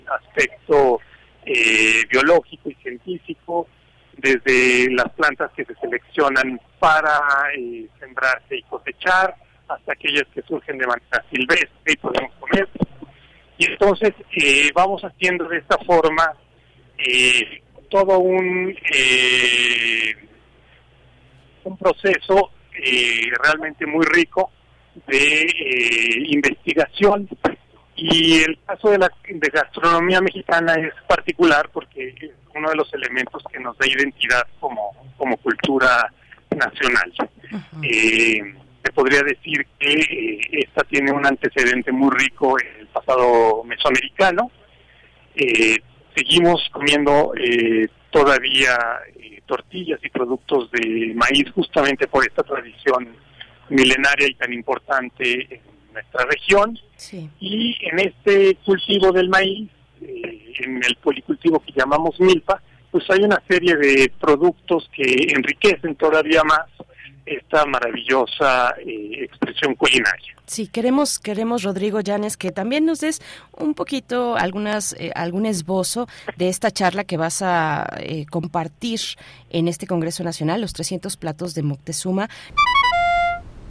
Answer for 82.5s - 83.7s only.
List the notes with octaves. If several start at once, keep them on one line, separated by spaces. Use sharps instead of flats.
D6
B5
C#6
B5
F5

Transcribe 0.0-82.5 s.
aspecto biológico y científico, desde las plantas que se seleccionan para eh, sembrarse y cosechar, hasta aquellas que surgen de manera silvestre y podemos comer. Y entonces eh, vamos haciendo de esta forma eh, todo un, un proceso realmente muy rico de investigación y el caso de la de gastronomía mexicana es particular porque es uno de los elementos que nos da identidad como, como cultura nacional. eh, te podría decir que eh, esta tiene un antecedente muy rico en el pasado mesoamericano. Eh, seguimos comiendo eh, todavía tortillas y productos de maíz justamente por esta tradición milenaria y tan importante nuestra región. Y en este cultivo del maíz, eh, en el policultivo que llamamos milpa, pues hay una serie de productos que enriquecen todavía más esta maravillosa eh, expresión culinaria. Sí, queremos, queremos Rodrigo Llanes que también nos des un poquito algunas, eh, algún esbozo de esta charla que vas a eh, compartir en este Congreso Nacional, los 300 platos de Moctezuma,